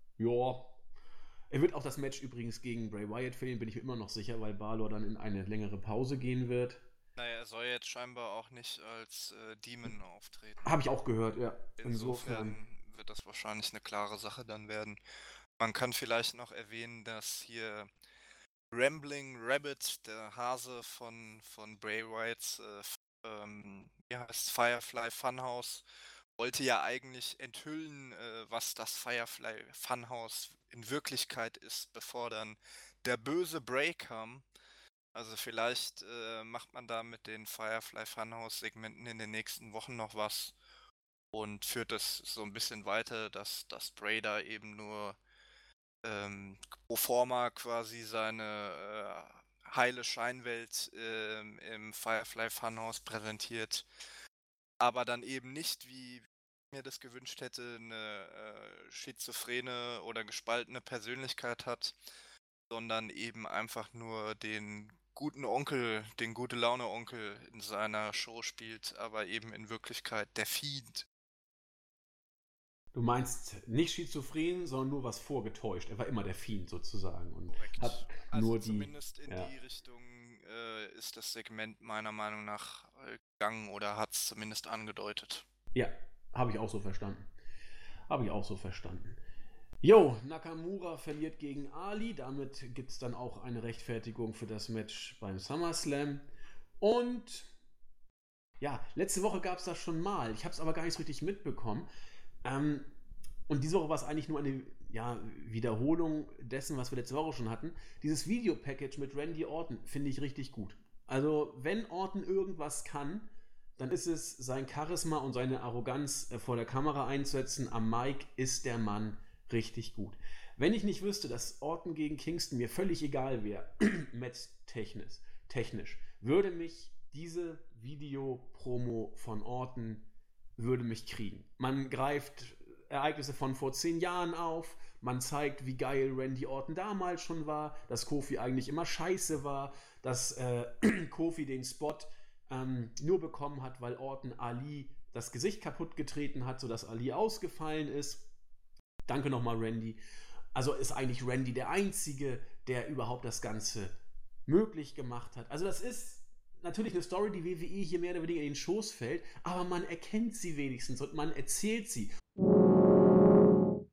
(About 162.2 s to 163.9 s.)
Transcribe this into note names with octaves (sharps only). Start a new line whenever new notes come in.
A#1 D#2 C#3 F3 F#3 G#3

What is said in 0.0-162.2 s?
Ja. Er wird auch das Match übrigens gegen Bray Wyatt verlieren, bin ich mir immer noch sicher, weil Balor dann in eine längere Pause gehen wird. Naja, er soll jetzt scheinbar auch nicht als äh, Demon auftreten. Habe ich auch gehört, ja. Insofern, Insofern wird das wahrscheinlich eine klare Sache dann werden. Man kann vielleicht noch erwähnen, dass hier Rambling Rabbit, der Hase von, von Bray Wyatt, äh, ähm, wie heißt Firefly Funhouse, wollte ja eigentlich enthüllen, äh, was das Firefly Funhouse in Wirklichkeit ist, bevor dann der böse Bray kam. Also vielleicht äh, macht man da mit den Firefly Funhouse Segmenten in den nächsten Wochen noch was und führt das so ein bisschen weiter, dass das Bray da eben nur ähm, pro forma quasi seine äh, heile Scheinwelt äh, im Firefly Funhouse präsentiert, aber dann eben nicht, wie mir das gewünscht hätte, eine äh, schizophrene oder gespaltene Persönlichkeit hat, sondern eben einfach nur den guten Onkel, den gute Laune Onkel in seiner Show spielt, aber eben in Wirklichkeit der Fiend. Du meinst nicht schizophren, sondern nur was vorgetäuscht. Er war immer der Fiend sozusagen und Korrekt. hat also nur die. Zumindest in ja. die Richtung äh, ist das Segment meiner Meinung nach äh, gegangen oder hat es zumindest angedeutet. Ja, habe ich auch so verstanden. Habe ich auch so verstanden. Jo, Nakamura verliert gegen Ali. Damit gibt es dann auch eine Rechtfertigung für das Match beim SummerSlam. Und ja, letzte Woche gab es das schon mal. Ich habe es aber gar nicht so richtig mitbekommen. Ähm, und diese Woche war es eigentlich nur eine ja, Wiederholung dessen, was wir letzte Woche schon hatten. Dieses Videopackage mit Randy Orton finde ich richtig gut. Also, wenn Orton irgendwas kann, dann ist es sein Charisma und seine Arroganz äh, vor der Kamera einzusetzen. Am Mic ist der Mann richtig gut. Wenn ich nicht wüsste, dass Orton gegen Kingston mir völlig egal wäre, match-technisch, technisch, würde mich diese Videopromo von Orton würde mich kriegen. Man greift Ereignisse von vor zehn Jahren auf, man zeigt, wie geil Randy Orton damals schon war, dass Kofi eigentlich immer scheiße war, dass äh, Kofi den Spot ähm, nur bekommen hat, weil Orton Ali das Gesicht kaputt getreten hat, sodass Ali ausgefallen ist Danke nochmal, Randy. Also ist eigentlich Randy der Einzige, der überhaupt das Ganze möglich gemacht hat. Also das ist natürlich eine Story, die WWE hier mehr oder weniger in den Schoß fällt, aber man erkennt sie wenigstens und man erzählt sie.